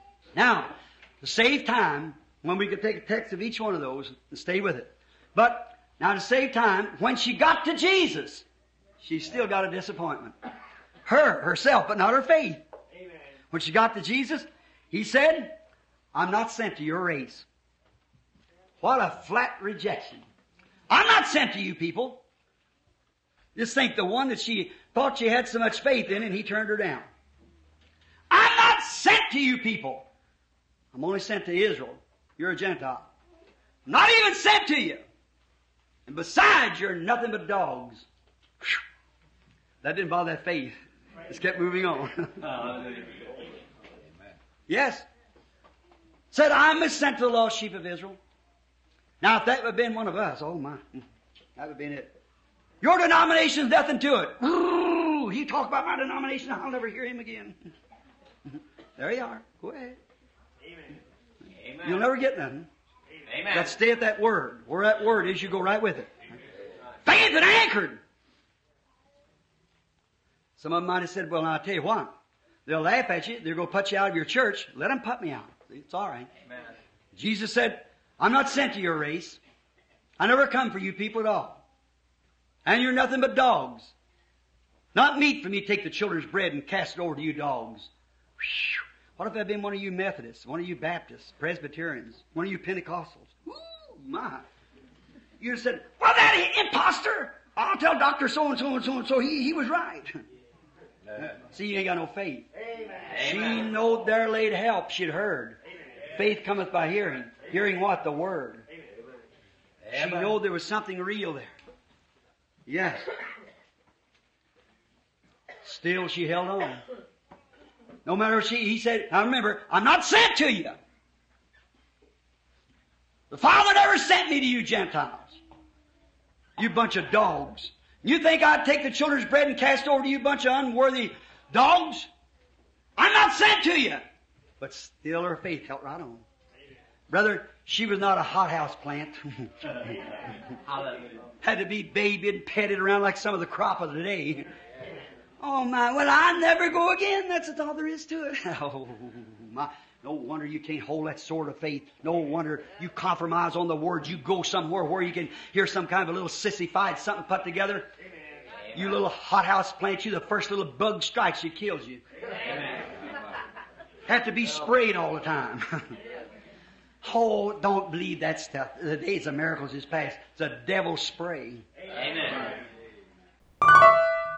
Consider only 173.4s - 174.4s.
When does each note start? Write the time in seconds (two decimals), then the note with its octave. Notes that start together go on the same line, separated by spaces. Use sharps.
173.62 D6
173.68 F#6
173.75 C#6
173.82 E5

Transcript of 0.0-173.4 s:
Now, to save time, when we could take a text of each one of those and stay with it. But, now to save time, when she got to Jesus, she still got a disappointment. Her, herself, but not her faith. Amen. When she got to Jesus, he said, I'm not sent to your race. What a flat rejection. I'm not sent to you people. Just think the one that she thought she had so much faith in and he turned her down. I'm not sent to you people. I'm only sent to Israel. You're a Gentile. Not even sent to you. And besides, you're nothing but dogs. That didn't bother that faith. Just kept moving on. Yes. Said, I'm sent to the lost sheep of Israel. Now, if that would have been one of us, oh my, that would have been it. Your denomination's nothing to it. Ooh, he talked about my denomination, I'll never hear him again. there you are. Go ahead. Amen. Amen. You'll never get nothing. Amen. But stay at that word. Where that word is, you go right with it. Faith and anchored. Some of them might have said, well, now, I'll tell you what. They'll laugh at you. They're going to put you out of your church. Let them put me out. It's all right. Amen. Jesus said, I'm not sent to your race. I never come for you people at all. And you're nothing but dogs. Not meat for me to take the children's bread and cast it over to you dogs. Whew. What if I'd been one of you Methodists, one of you Baptists, Presbyterians, one of you Pentecostals? Ooh, my. You'd have said, well, that imposter! I'll tell Dr. So-and-so and so-and-so he, he was right. See, you ain't got no faith. She Amen. knowed there laid help she'd heard. Faith cometh by hearing. Hearing what? The Word. She Amen. knowed there was something real there. Yes. Still she held on. No matter what she, he said, I remember, I'm not sent to you. The Father never sent me to you Gentiles. You bunch of dogs. You think I'd take the children's bread and cast over to you bunch of unworthy dogs? I'm not sent to you. But still her faith held right on. Brother, she was not a hothouse plant. Had to be babied and petted around like some of the crop of the day. Oh my, well I never go again. That's all there is to it. Oh my. No wonder you can't hold that sort of faith. No wonder you compromise on the word. You go somewhere where you can hear some kind of a little sissy fight, something put together. You little hothouse plant, you the first little bug strikes you, kills you. Have to be sprayed all the time. oh, don't believe that stuff. The days of miracles is past. It's a devil spray. Amen.